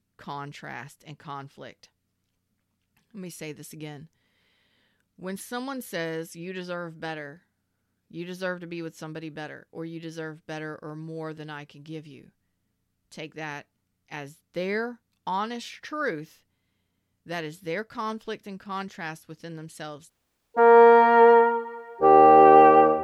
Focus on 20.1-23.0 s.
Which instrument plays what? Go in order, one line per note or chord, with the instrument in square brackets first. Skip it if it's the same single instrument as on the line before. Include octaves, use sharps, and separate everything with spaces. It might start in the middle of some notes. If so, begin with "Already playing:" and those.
[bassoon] A#3 [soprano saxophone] A#4
[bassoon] D#2 [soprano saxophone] G4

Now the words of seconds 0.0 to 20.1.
contrast and conflict. Let me say this again. When someone says you deserve better, you deserve to be with somebody better, or you deserve better or more than I can give you, take that as their honest truth. That is their conflict and contrast within themselves.